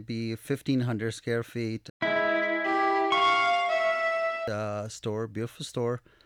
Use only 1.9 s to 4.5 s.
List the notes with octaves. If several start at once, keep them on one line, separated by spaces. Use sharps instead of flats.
G#3 E4
G4
F5 C#6
E5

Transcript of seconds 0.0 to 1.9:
be 1,500 square feet